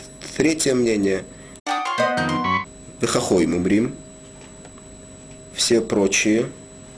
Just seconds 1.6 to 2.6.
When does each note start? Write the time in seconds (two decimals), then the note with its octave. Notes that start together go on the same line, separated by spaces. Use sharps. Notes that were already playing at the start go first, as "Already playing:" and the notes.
1.67 D4 F#5 G5 D#6
1.85 F4 C#5 C6
1.98 B3 C5 D#5
2.17 F2 D#3 D#4 G6
2.29 C6
2.44 F#2 B5 C#6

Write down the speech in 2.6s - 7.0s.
Вехахой мумрим. Все прочие,